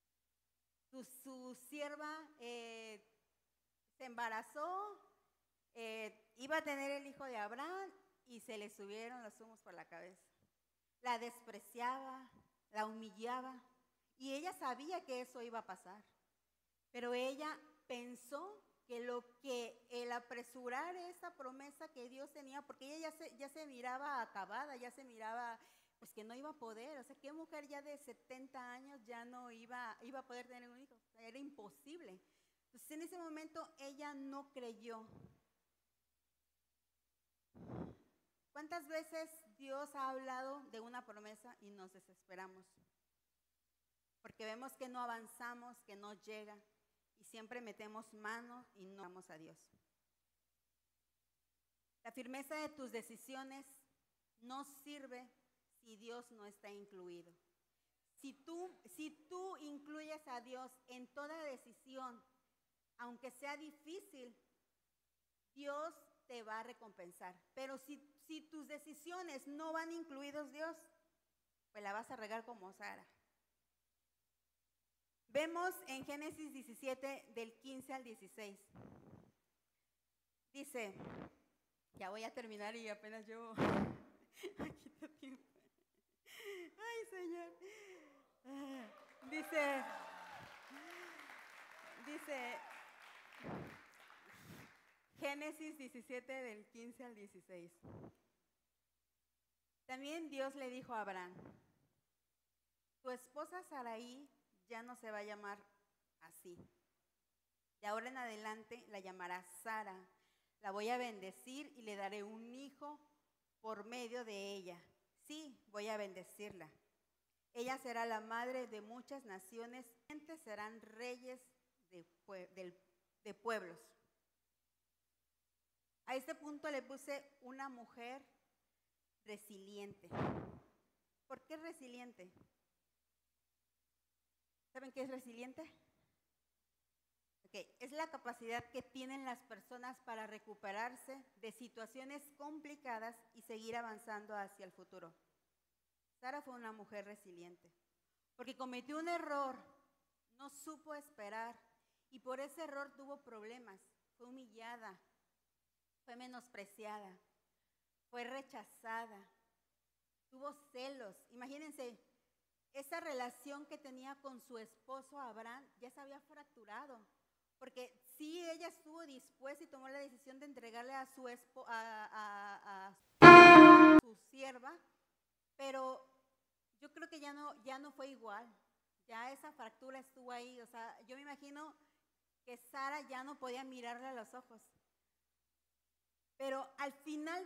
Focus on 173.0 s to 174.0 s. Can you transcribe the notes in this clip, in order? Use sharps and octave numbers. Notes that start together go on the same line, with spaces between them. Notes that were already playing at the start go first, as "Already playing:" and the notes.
F4
D#4